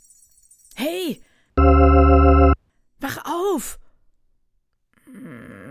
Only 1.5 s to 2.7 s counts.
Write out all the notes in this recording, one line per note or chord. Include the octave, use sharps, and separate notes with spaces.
D2 C#4 G4 C5 F5 E6